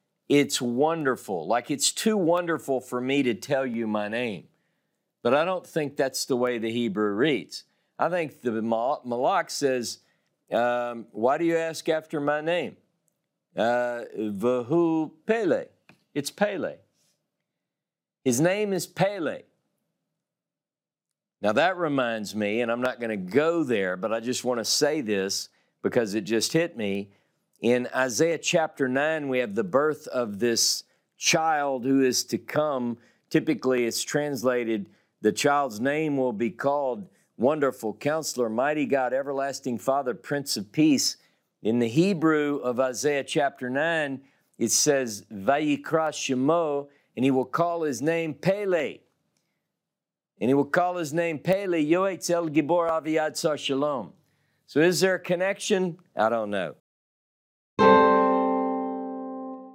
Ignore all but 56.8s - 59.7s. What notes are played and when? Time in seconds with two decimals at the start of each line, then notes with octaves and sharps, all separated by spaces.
57.79 G3 C4 A4 C5